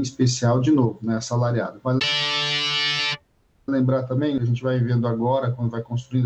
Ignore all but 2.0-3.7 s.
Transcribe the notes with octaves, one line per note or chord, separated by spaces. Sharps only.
A4 D5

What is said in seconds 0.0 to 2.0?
especial, de novo, né, assalariado. Vale